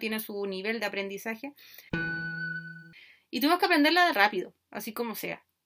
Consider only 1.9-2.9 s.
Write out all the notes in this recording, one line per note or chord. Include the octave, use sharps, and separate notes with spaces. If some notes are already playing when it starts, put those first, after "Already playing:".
E3 F#6